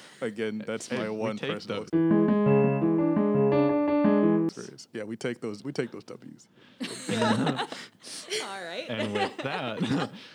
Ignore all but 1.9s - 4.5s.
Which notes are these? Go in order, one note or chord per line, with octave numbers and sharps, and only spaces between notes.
E3
G#3
G#3
C#3
G#3
E3
D4
G#3
C#3
D4
D4
D4
G#3
E3